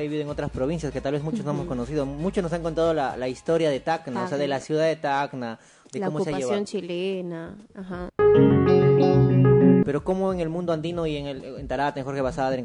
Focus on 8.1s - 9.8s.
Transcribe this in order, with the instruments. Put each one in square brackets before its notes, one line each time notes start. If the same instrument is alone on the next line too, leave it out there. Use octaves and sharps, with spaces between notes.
[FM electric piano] G#1 [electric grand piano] G#4
[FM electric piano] F#2 C#3 G#3 [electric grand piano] A#4
[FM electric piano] C#3 [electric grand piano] F#4
[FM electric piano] F#3 C#4 F#4 [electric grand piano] G#4
[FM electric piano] C#3 [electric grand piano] G#4
[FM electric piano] F#3 C#4 F#4
C2
C3 F#3
[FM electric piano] C2 [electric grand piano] G#4
[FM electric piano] C3 F#3